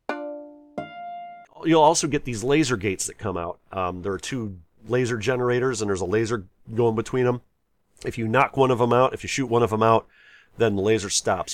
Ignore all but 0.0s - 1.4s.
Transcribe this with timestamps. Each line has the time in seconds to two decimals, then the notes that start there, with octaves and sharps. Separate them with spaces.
0.09 D4 F4 D5
0.78 F5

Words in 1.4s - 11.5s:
You'll also get these laser gates that come out. Um, there are two laser generators, and there's a laser going between them. If you knock one of them out, if you shoot one of them out, then the laser stops.